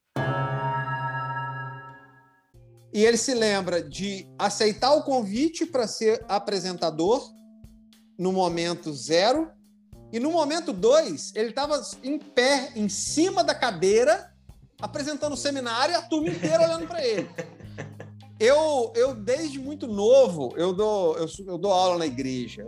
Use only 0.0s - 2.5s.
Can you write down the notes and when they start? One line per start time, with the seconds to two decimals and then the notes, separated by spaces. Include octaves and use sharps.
0.16 C#2 C3 A#5 E6 G#6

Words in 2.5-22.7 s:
e ele se lembra de aceitar o convite para ser apresentador no momento zero e no momento dois, ele estava em pé, em cima da cadeira, apresentando o seminário e a turma inteira olhando para ele. Eu, eu, desde muito novo, eu dou, eu, eu, dou aula na igreja.